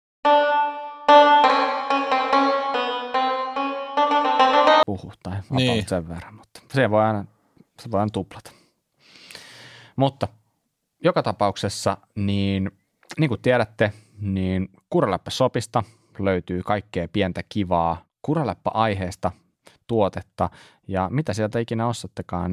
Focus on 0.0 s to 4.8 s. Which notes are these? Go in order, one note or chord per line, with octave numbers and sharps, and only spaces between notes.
D4
D4
C4
C#4
C#4
C4
C#4
B3
C4
C#4
D4
D4
C4
C4
D4
D#4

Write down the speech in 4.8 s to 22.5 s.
puhua tai Niin. sen verran, mutta se voi aina, se voi aina tuplata. Mutta joka tapauksessa, niin, niin kuin tiedätte, niin Kuraläppä-sopista löytyy kaikkea pientä kivaa Kuraläppä-aiheesta tuotetta ja mitä sieltä ikinä ostattekaan,